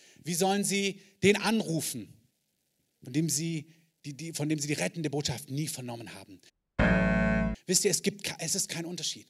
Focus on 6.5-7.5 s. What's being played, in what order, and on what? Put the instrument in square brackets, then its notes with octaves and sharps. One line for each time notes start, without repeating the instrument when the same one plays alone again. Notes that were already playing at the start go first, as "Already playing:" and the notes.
[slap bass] A1 F#3 [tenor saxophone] A2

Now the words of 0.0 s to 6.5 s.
Wie sollen Sie den anrufen, von dem Sie die, die, von dem Sie die rettende Botschaft nie vernommen haben?